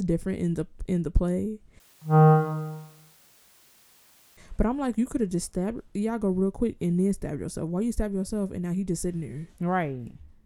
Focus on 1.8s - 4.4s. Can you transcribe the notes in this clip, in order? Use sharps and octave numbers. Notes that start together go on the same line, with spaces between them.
D#3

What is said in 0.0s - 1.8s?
different in the in the play,